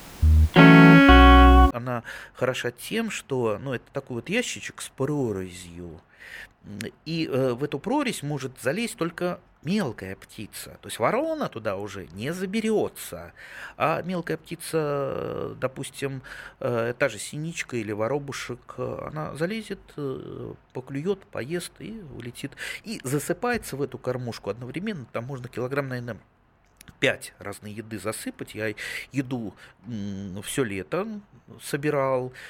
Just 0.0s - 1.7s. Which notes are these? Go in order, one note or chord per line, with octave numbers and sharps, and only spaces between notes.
D#2
E3 F#3 A3 C#4
B1 F#4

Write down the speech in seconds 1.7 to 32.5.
Она хороша тем, что ну, это такой вот ящичек с прорезью. И э, в эту прорезь может залезть только мелкая птица. То есть ворона туда уже не заберется. А мелкая птица, допустим, э, та же синичка или воробушек, она залезет, э, поклюет, поест и улетит. И засыпается в эту кормушку одновременно. Там можно килограмм, наверное, пять разной еды засыпать. Я еду все лето собирал,